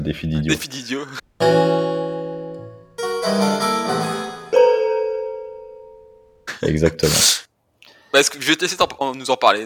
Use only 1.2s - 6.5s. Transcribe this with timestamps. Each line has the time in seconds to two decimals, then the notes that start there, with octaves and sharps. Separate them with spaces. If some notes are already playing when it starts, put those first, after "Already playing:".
1.41 E3 C#4 F#4
2.98 F#4 A#4
3.22 D#3 G3 G#3 E4 B4
3.40 D3 D4 A4 D5 F5
3.60 A#3 E4 A4 A#5 D6
3.86 A1 E2 C3 F#5
4.00 B3 G#4 G#5
4.53 A4 B4 C5 A#5